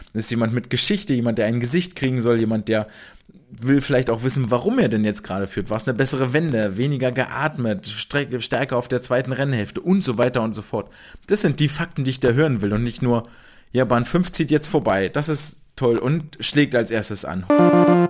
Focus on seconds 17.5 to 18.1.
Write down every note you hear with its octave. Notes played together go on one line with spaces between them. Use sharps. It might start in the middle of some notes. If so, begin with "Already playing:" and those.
Already playing: D4
F3
F3
F3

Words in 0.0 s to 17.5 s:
Das ist jemand mit Geschichte, jemand, der ein Gesicht kriegen soll, jemand, der will vielleicht auch wissen, warum er denn jetzt gerade führt. War es eine bessere Wende, weniger geatmet, stärker auf der zweiten Rennhälfte und so weiter und so fort. Das sind die Fakten, die ich da hören will und nicht nur, ja, Bahn 5 zieht jetzt vorbei, das ist toll und schlägt als erstes an.